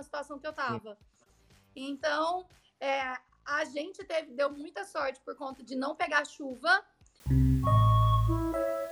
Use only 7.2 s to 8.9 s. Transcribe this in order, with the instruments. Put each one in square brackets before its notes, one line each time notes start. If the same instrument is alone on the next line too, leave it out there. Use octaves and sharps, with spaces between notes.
[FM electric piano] C2 C3
[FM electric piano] A1 D#5 [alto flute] C#6
[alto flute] E4
[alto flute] C#5 [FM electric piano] E5